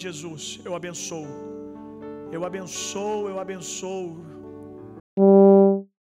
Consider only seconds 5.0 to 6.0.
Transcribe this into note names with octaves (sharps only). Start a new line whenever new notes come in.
G3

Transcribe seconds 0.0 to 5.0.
de Jesus, eu abençoo. Eu abençoo, eu abençoo